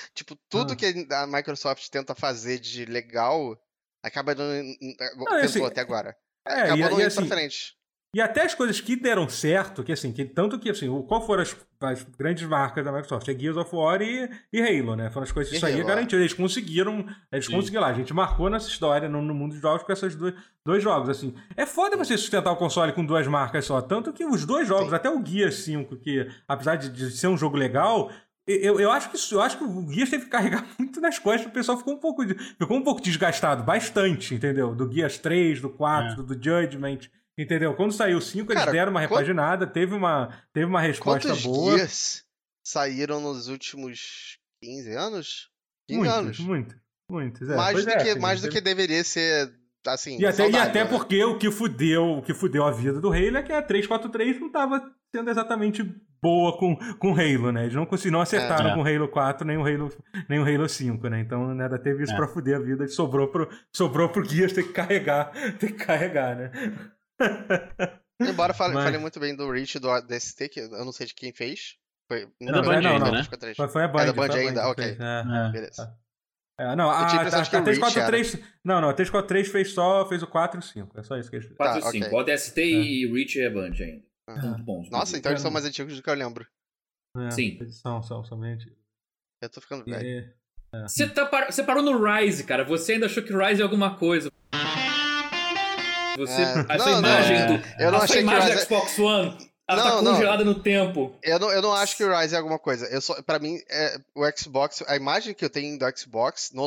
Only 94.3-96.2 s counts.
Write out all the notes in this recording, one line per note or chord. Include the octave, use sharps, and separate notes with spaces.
D3
D#3
C4
D4
F4
G4
F4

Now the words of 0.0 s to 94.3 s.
Tipo, tudo Ah. que a Microsoft tenta fazer de legal acaba não. Não, tentou assim, até agora. É, Acabou e, não e indo assim, pra frente. E até as coisas que deram certo, que assim, que tanto que assim, o- qual foram as, as grandes marcas da Microsoft? É Gears of War e, e Halo, né? Foram as coisas que isso aí é é. garantido. Eles conseguiram, eles Sim. conseguiram lá. A gente marcou nessa história no, no mundo dos jogos com esses dois, dois jogos, assim. É foda você sustentar o console com duas marcas só. Tanto que os dois jogos, Sim. até o Gears 5, que apesar de, de ser um jogo legal, eu, eu, acho que, eu acho que o Gears teve que carregar muito nas costas, o pessoal ficou um pouco, ficou um pouco desgastado, bastante, entendeu? Do Gears 3, do 4, do Judgment, entendeu? Quando saiu o 5, eles Cara, deram uma quant- repaginada, teve uma, teve uma resposta Quantos boa. Gears saíram nos últimos 15 anos? 15 muitos, anos. muitos, muitos. é. mais Pois do, é, que, assim, mais do que deveria ser, assim, E até, e saudável, até né? porque o que fudeu, o que fudeu a vida do Halo é que a 343 não tava sendo exatamente boa com, com Halo, né? Eles não, não acertaram É. com o Halo 4 nem o Halo, nem o Halo 5, né? Então, né, ainda teve isso É. pra fuder a vida e sobrou pro, sobrou pro Gears ter que carregar, ter que carregar, né? Embora fale, Mas- fale muito bem do Reach do DST, que eu não sei de quem fez. Foi, da foi Band o ainda, Reach, né? Foi, foi a Band. É da Band a ainda, ok. fez, é. É. Beleza. É, não, a, tinha a, a, o Reach 343. Não, não, a 343 fez só fez o 4 e o 5. É só isso que eles fizeram. 4 Tá, e 5. ok. O DST e Reach é Band ainda. Ah. Muito bons. Nossa, então eles são mais antigos do que eu lembro. É, Sim. Eles são, são somente. Eu tô ficando velho. E- Você, tá par- você parou no Rise, cara. Você ainda achou que Rise é alguma coisa.